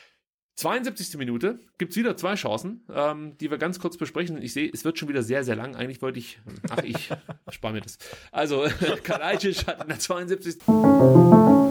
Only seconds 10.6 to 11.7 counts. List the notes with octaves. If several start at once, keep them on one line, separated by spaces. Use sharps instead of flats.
A3
C#4
C3
F3
A3
C#4